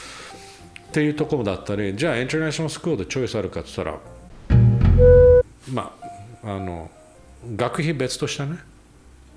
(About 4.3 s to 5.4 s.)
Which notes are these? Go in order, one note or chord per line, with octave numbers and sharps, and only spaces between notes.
A#2 G3
F1 D#2
B4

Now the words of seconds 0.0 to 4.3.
ていうところだったりじゃあインターナショナルスクールでチョイスあるかって言ったら